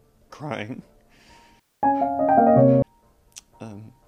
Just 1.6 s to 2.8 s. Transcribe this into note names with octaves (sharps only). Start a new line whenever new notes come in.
C#4 G#5
C#4 F5
C#4 D#5
G5
A#3 F5
D#5
C3 C#5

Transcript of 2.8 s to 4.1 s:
um,